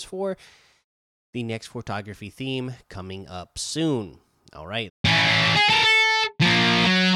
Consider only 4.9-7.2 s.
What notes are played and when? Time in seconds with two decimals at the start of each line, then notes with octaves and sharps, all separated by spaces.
5.05 E3 C#4
5.56 G#4
5.70 A4 A#4
5.83 A4
6.42 F3 A#3
6.85 F#3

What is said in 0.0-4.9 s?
for the next photography theme coming up soon. All right,